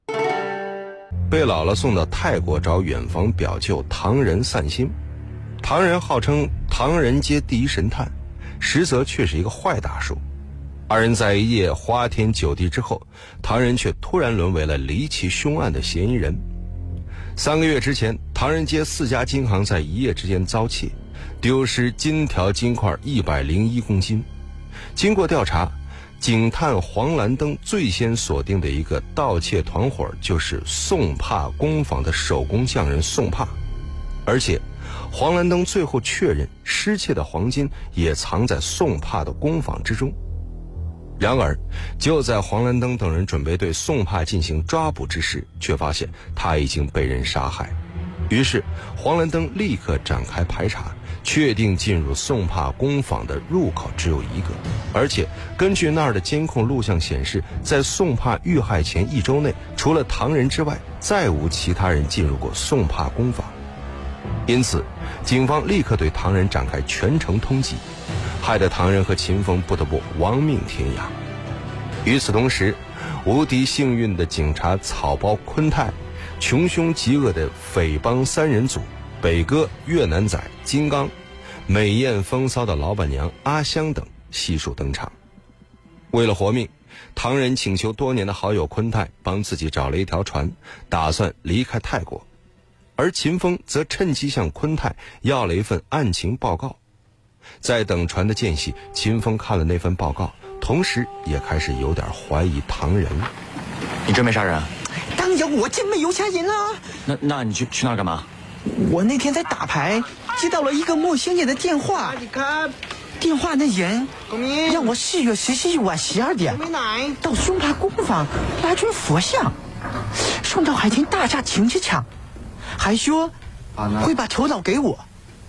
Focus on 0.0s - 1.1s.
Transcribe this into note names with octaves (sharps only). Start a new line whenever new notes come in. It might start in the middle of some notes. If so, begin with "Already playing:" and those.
A4
A3
A4
F#4
G3